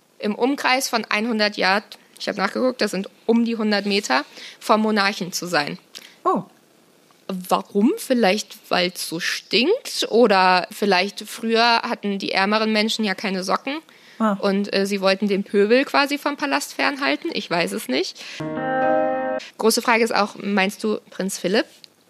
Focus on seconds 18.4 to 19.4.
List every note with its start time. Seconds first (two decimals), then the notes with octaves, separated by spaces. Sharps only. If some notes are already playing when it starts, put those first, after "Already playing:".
Already playing: D#3 A#3
18.57 C4
18.82 D#4